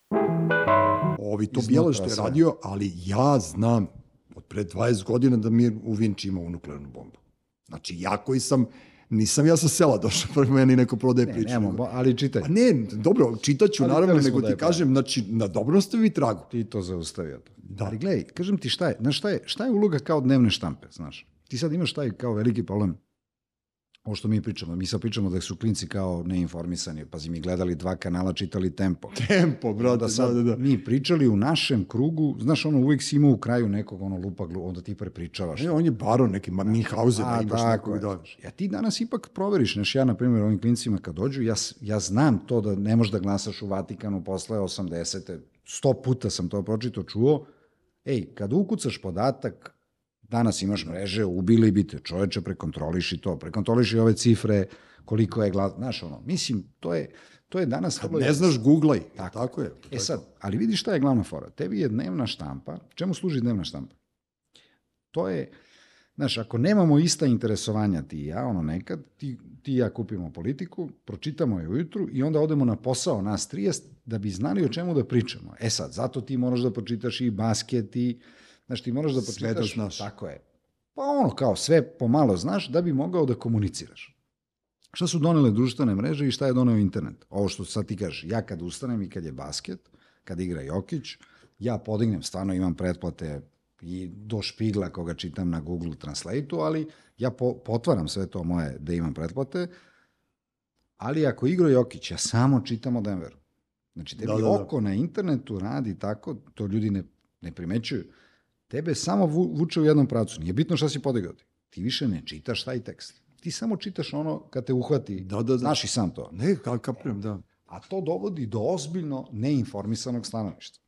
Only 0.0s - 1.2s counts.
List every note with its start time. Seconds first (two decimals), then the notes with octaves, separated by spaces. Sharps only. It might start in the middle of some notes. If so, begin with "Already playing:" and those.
0.12 G#3 A3 E4 G4 G#4
0.28 E3
0.50 G#4 B4 D5 F#6
0.67 G2 D#4 C#5 E5 B5 C6
1.02 D#3 F#3